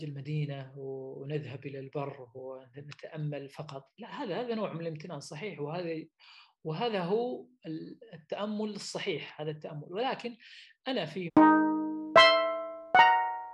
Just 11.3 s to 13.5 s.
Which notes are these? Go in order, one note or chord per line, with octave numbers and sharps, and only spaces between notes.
D#4
E5 C6
F#5 A#5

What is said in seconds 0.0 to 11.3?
المدينة ونذهب إلى البر ونتأمل فقط. لا هذا هذا نوع من الامتنان صحيح. وهذا وهذا هو التأمل الصحيح هذا التأمل. ولكن أنا في